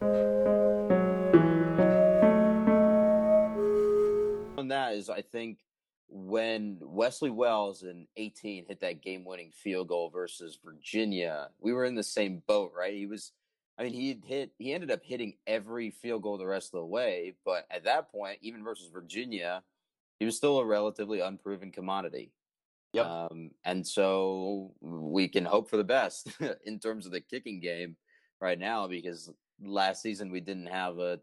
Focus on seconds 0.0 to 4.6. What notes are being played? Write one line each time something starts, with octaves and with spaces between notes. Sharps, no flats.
G#3 C5
G#3
F#3 C#5
E3
F#3 D#5
A3
A3 D#5
G#4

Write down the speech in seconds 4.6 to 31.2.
on that is I think when Wesley Wells in 18 hit that game winning field goal versus Virginia, we were in the same boat, right? He was, I mean, he hit, he ended up hitting every field goal the rest of the way. But at that point, even versus Virginia, he was still a relatively unproven commodity. Yep. Um, and so we can hope for the best in terms of the kicking game right now because last season we didn't have a